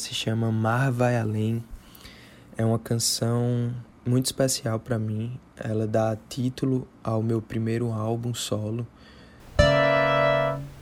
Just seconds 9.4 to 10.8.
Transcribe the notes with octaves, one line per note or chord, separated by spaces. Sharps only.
C#3 A#3 B4 D5 E5 E6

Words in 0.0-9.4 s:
se chama Mar Vai Além. É uma canção muito especial para mim. Ela dá título ao meu primeiro álbum solo,